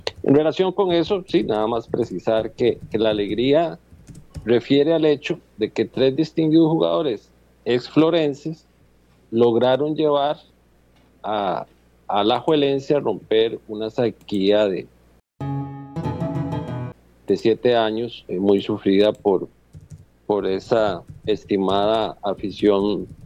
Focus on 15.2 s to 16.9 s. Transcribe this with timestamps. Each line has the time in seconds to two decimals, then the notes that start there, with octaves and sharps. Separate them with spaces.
15.41 C#3
15.96 E3
16.03 B2 D3
16.20 C#3 E3
16.35 C#3 E3
16.52 B2 D3
16.68 B2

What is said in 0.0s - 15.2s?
En relación con eso, sí, nada más precisar que, la alegría refiere al hecho de que tres distinguidos jugadores ex florenses lograron llevar a, a la Juelense a romper una sequía de,